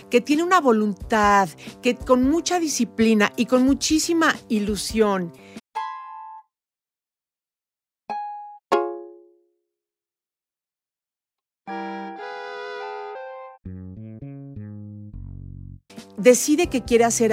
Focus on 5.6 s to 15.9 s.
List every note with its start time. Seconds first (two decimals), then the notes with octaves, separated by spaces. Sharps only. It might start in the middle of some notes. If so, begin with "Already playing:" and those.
5.75 G#5 A5 B5 C6
8.10 G#5
8.72 F4 G#4 C#5
11.68 G3 E4 A#4 G5 G#6
12.19 G#4 B4 F5
12.80 G5 A5
13.15 C5
13.66 F#2
13.97 A2
14.22 C#3
14.56 G#2
15.13 F#1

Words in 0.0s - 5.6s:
que tiene una voluntad, que con mucha disciplina y con muchísima ilusión